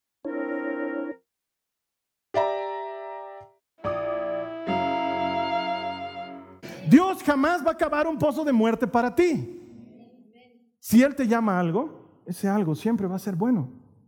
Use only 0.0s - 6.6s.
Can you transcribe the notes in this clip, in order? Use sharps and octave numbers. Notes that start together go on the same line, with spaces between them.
F3 C4 D4 E4 A#4 C#5
G4 D5 E5 A#5
A#1 E4 D5 D6 D#6
F#2 C#3 F#3 F5 A#5